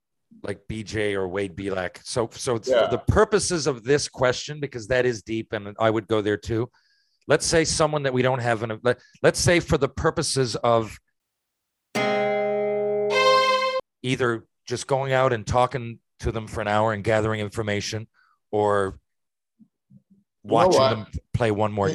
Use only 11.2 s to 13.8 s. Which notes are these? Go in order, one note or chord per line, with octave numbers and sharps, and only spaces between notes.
C3 G#3 G#4
C5 C6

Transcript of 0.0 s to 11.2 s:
like BJ or Wade Belak. So, so Yeah. for the purposes of this question, because that is deep, and I would go there too. Let's say someone that we don't have in a. Let, let's say for the purposes of